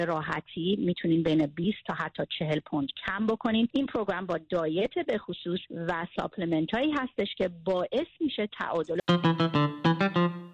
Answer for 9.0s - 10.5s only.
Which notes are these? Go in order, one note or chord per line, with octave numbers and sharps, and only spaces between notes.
F3
E3
E3
D3
E3
G3
F3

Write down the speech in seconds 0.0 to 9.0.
راحتی می‌تونین بین 20 تا حتی 40 پوند کم بکنین. این program با diet به خصوص و supplement هایی هستش که باعث میشه تعادل